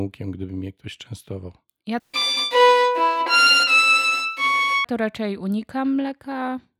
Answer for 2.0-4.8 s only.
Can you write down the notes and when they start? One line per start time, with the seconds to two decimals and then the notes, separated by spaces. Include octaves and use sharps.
2.15 D6
2.53 B4
2.97 E4
3.29 F6
3.70 E6
4.39 C#6